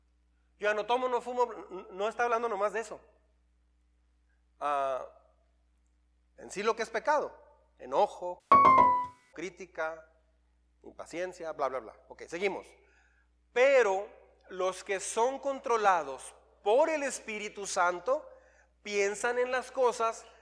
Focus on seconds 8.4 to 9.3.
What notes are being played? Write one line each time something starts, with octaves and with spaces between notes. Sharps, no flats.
C#6
C6
B5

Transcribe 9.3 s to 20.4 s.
crítica, impaciencia, bla, bla, bla. Ok, seguimos. Pero los que son controlados por el Espíritu Santo piensan en las cosas